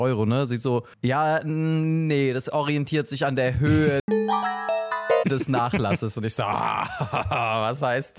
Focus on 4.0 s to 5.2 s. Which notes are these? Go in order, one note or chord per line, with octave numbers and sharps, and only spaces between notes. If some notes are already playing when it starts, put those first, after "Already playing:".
G#3 A4
G5 G#5 A#5 B5 D6
F#5 A#5 E6 G#6 A#6
E5
B5 C6 D#6 F#6 A6
A#4 C5 C#5 D#5 F5 B5